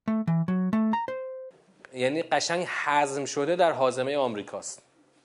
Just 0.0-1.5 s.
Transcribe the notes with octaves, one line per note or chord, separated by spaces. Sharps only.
A3
E3
F#3
A3
A#5
C5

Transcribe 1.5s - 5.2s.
یعنی قشنگ حزم شده در حازمه آمریکاست.